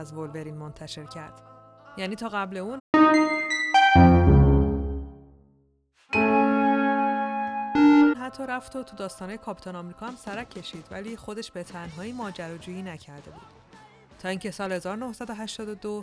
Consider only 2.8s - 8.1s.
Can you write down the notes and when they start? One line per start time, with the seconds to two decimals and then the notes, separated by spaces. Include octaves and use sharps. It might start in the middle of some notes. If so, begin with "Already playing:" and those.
2.94 D#4
3.14 C7
3.50 B6
3.74 G5
3.96 F2
4.27 C#2
6.13 A3 C#4 G#5 D#7
7.75 D4 A#4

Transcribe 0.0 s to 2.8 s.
از ولورین منتشر کرد. یعنی تا قبل اون